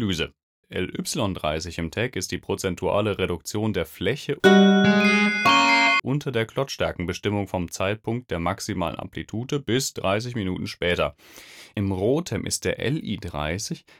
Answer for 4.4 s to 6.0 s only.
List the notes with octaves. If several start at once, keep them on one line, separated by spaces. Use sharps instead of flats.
G3 F#4 D#5 F#6
G#3
C7 D#7
C#4 F5 A#5 C#6 D#7 G7
C7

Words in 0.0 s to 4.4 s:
Lyse. LY30 im Tag ist die prozentuale Reduktion der Fläche